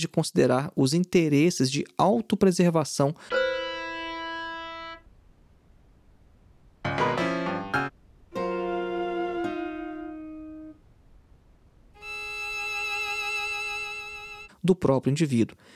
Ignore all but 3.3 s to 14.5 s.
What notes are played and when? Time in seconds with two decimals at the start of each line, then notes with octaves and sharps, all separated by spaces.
3.32 E4 B4 C5 E6
6.85 C#2 G#2
6.98 G#1 B2 G#3 A#4 B4 B5
7.18 F3 C#4 E4
7.46 G2
7.74 C#3 F#4 G#5 E6 F6 G6
8.35 F#3 F4 A#4 C5 F5
9.44 D#4
12.01 G#4 E6